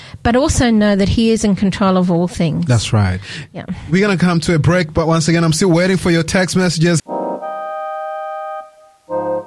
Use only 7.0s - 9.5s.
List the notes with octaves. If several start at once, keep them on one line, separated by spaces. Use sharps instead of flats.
E3 F#3 G3 A#3 C4 D#4
D#5 G5
G#2 F3 D#4 C5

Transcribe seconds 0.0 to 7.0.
But also know that He is in control of all things. That's right. yeah. We're going to come to a break, but once again, I'm still waiting for your text messages.